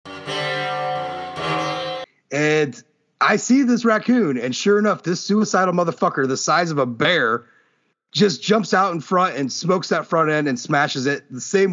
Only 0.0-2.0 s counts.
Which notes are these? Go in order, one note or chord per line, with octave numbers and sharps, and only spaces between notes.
F#2
D3 G3 C4
F2
D#2 G#2 D#3
C4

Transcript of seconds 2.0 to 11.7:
and I see this raccoon, and sure enough, this suicidal motherfucker, the size of a bear, just jumps out in front and smokes that front end and smashes it the same